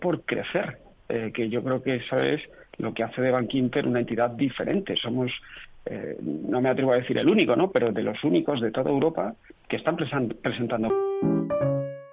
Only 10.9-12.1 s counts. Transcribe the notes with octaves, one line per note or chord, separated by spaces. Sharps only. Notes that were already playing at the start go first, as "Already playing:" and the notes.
Already playing: G4
E3 G#3 C#4
D5
C#3 C#5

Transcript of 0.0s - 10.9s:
por crecer, eh, que yo creo que eso es lo que hace de Bank Inter una entidad diferente. Somos eh, no me atrevo a decir el único, ¿no? pero de los únicos de toda Europa que están presentando